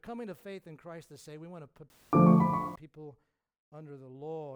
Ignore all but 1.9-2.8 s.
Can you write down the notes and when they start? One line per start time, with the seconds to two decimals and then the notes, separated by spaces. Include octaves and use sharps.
2.13 D3 F3 A3 D6
2.26 C#6
2.40 B5
2.53 C#6